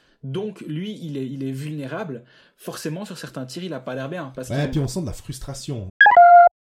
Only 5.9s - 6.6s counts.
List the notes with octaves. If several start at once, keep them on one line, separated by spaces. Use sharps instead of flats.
G#6
G#5
B5
F5